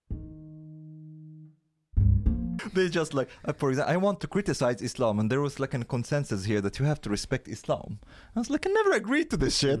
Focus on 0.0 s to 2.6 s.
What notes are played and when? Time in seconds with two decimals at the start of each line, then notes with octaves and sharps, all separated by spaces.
0.11 D#3
1.97 C#2 G2
2.26 F3 A#3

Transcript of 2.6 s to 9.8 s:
They just like, uh, for example, I want to criticize Islam and there was like a consensus here that you have to respect Islam. I was like, I never agreed to this shit.